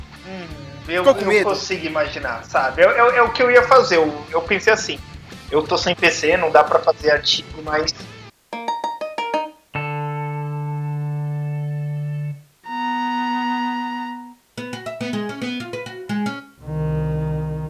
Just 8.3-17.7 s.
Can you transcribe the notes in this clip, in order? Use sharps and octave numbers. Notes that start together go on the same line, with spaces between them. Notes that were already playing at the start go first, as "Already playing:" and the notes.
A#3
A#5
A#5
D#5
A#4
D#4
D3 A4
B3 A#5
B3
F#4
E5
B3
G#3
C#4
B3
F4
B4
F#4
G#3
C#4
C2 D#3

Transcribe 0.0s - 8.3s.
Hum, eu não consigo imaginar, sabe? É, o que eu ia fazer. Eu, eu pensei assim: eu tô sem PC, não dá pra fazer artigo, mas